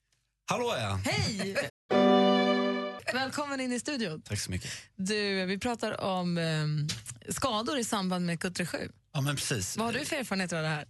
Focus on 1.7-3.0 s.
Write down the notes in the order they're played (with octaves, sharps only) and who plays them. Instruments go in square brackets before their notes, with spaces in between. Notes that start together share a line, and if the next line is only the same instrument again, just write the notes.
[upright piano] G3 B3 [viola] D5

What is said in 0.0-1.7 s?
Hallå ja. Hej!